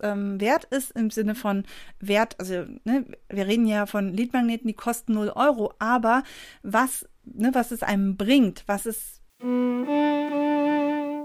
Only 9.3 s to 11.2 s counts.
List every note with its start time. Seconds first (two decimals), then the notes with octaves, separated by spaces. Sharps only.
9.42 B3
9.87 D4
10.32 D4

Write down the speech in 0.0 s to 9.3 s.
ähm, wert ist im Sinne von Wert. Also ne, wir reden ja von Leadmagneten, die kosten 0 Euro, aber was ne, was es einem bringt, was es